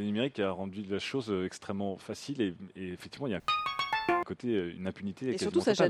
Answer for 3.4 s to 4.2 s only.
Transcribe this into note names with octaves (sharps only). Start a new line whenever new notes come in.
D#6
C#6
C#6
A5
F4